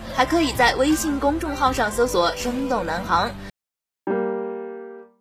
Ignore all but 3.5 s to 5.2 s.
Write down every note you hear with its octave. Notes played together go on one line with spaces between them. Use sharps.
G3 A#3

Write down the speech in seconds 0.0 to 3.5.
还可以在微信公众号上搜索“生动南航”。